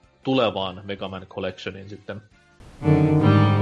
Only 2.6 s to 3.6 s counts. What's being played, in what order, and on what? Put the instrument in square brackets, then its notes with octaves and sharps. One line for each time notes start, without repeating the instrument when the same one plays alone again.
[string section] F#2 D3 [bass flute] D#3
[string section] G#2 G3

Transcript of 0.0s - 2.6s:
tulevaan Mega Man Collectionin sitten